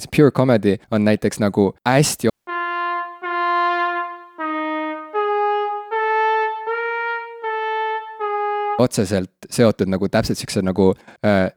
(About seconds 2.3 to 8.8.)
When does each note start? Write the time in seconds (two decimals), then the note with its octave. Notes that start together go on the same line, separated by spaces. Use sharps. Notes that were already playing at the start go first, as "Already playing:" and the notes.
2.48 F4
3.24 F4
4.39 D#4
5.15 G#4
5.92 A4
6.68 A#4
7.44 A4
8.21 G#4